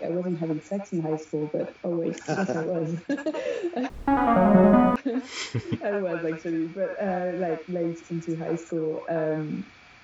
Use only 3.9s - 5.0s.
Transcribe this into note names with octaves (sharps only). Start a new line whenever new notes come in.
C#4
B3
A#3
F#3
G#3
F#3
G#3
B3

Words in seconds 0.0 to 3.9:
I wasn't having sex in high school, but oh wait, yes, I was.